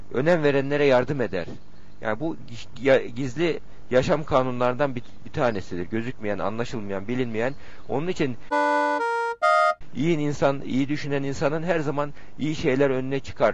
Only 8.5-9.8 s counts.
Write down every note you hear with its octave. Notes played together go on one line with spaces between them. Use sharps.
D4 B4
A#4
D#5 F5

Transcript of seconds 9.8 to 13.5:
iyi insan, iyi düşünen insanın her zaman iyi şeyler önüne çıkar.